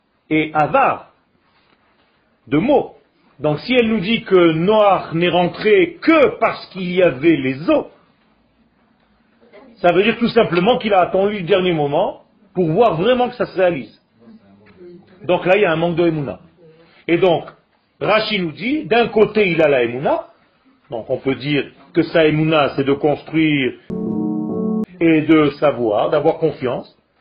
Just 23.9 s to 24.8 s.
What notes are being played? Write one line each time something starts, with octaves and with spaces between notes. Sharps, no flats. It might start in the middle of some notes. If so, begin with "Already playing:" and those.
Already playing: D#3 F#3 A3
D#3
F#3 A3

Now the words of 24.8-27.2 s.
et de savoir, d'avoir confiance,